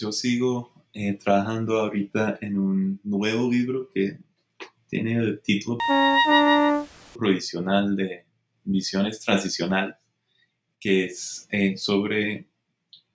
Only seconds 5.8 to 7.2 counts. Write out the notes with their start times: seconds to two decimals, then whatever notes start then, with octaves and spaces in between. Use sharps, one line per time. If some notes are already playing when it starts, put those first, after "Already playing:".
Already playing: A#5
5.89 C#4
6.27 D4